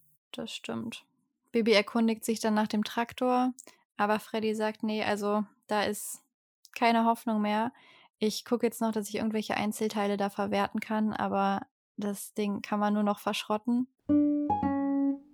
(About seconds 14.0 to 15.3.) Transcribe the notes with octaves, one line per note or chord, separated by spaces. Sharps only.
D4
G#5
C#4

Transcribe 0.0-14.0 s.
Das stimmt. Baby erkundigt sich dann nach dem Traktor, aber Freddy sagt, nee, also da ist keine Hoffnung mehr. Ich gucke jetzt noch, dass ich irgendwelche Einzelteile da verwerten kann, aber das Ding kann man nur noch verschrotten.